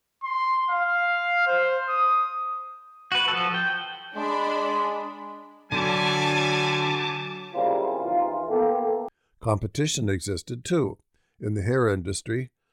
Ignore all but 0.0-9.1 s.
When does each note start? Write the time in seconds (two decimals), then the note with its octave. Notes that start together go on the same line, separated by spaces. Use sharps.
0.24 C6
0.70 F5
1.47 C5
1.89 D#6
3.12 F#4 B4
3.28 F3 F#4 A4
3.54 G5
4.16 G#3 D4 B5
5.72 D3 F#3 G3 A3 G#5 A5 D6
7.54 C#3 G3 A#3 C4 E4 F4
8.04 A#1 E3 D#4 F4
8.49 A#3 B3 G4 A4